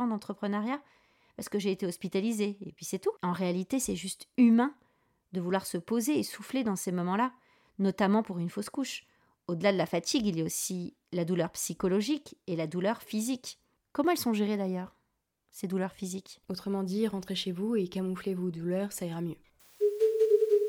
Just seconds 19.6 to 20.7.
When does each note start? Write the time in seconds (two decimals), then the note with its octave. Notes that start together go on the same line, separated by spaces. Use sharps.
19.81 G#4
20.00 A4
20.20 A4
20.30 G#4
20.40 A4
20.50 G#4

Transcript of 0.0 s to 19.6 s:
ans d'entrepreneuriat parce que j'ai été hospitalisée. Et puis c'est tout. En réalité, c'est juste humain de vouloir se poser et souffler dans ces moments-là, notamment pour une fausse couche. Au-delà de la fatigue, il y a aussi la douleur psychologique et la douleur physique. Comment elles sont gérées d'ailleurs, ces douleurs physiques? Autrement dit, rentrez chez vous et camouflez vos douleurs, ça ira mieux.